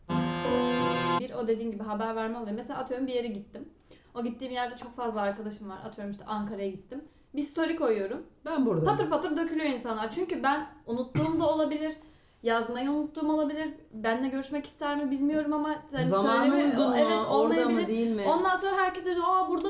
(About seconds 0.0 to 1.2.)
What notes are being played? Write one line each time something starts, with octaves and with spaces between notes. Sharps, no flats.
E2 F3
B3
B2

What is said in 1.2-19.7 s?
Bir o dediğin gibi haber verme oluyor. Mesela atıyorum bir yere gittim. O gittiğim yerde çok fazla arkadaşım var. Atıyorum işte Ankara'ya gittim. Bir story koyuyorum. Ben buradayım. Patır patır dökülüyor insanlar. Çünkü ben unuttuğum da olabilir. Yazmayı unuttuğum olabilir. Benle görüşmek ister mi bilmiyorum ama hani Zamanı söyleme- uygun mu? Evet Orada olmayabilir. mı değil mi? Ondan sonra herkes diyor aa burada